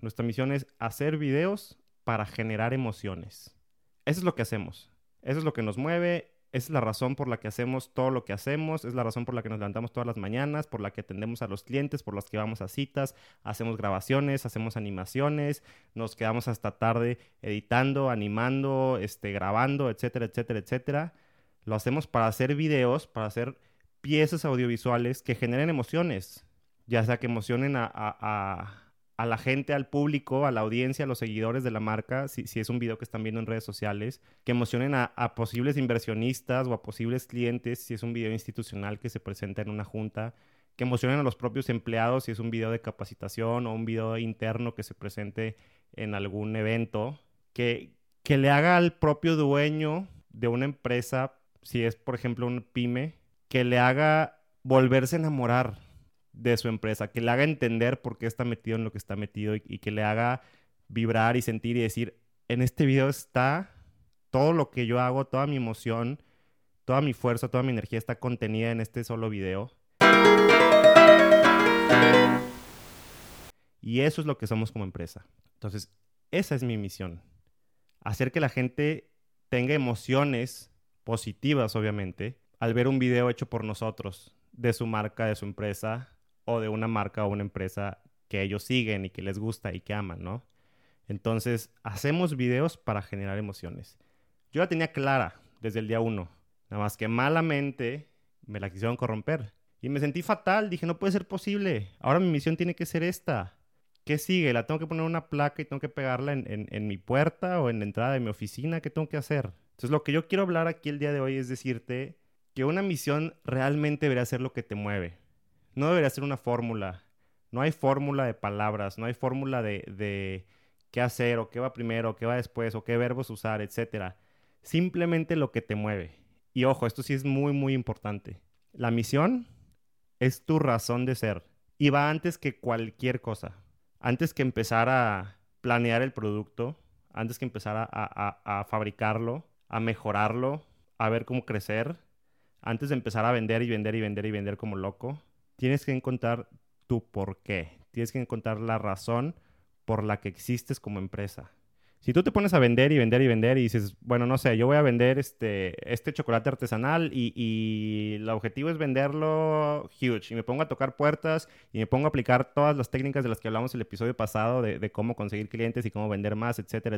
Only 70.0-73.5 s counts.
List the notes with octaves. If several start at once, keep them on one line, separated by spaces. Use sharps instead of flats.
G3 A#3 E4 B4
A#4
G#4
G#4
G3 A#3 E4 A#4
B4
D#5
D#5
G3 A#3 E4 E5
D#5
C#5
D#5
G3 A#3 E4 C#5
G#4
A#4
B2 G3 B3 D#4
A#4
B4